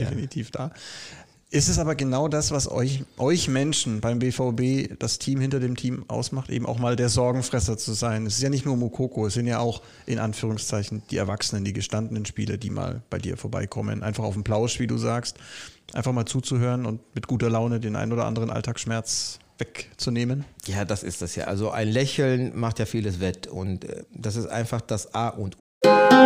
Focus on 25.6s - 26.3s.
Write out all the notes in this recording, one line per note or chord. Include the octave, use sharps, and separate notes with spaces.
G#3 C5
C4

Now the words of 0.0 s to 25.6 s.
definitiv da. Ist es aber genau das, was euch, euch Menschen beim BVB, das Team hinter dem Team ausmacht, eben auch mal der Sorgenfresser zu sein? Es ist ja nicht nur Mokoko, es sind ja auch in Anführungszeichen die Erwachsenen, die gestandenen Spieler, die mal bei dir vorbeikommen. Einfach auf den Plausch, wie du sagst. Einfach mal zuzuhören und mit guter Laune den ein oder anderen Alltagsschmerz wegzunehmen. Ja, das ist das ja. Also ein Lächeln macht ja vieles wett und äh, das ist einfach das A und